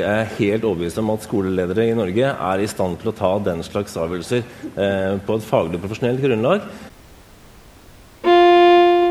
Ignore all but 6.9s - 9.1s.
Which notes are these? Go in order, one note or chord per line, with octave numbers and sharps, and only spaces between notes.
F4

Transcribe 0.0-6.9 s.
Jeg er helt overbevist om at skoleledere i Norge er i stand til å ta den slags avgjørelser eh, på et faglig profesjonelt grunnlag.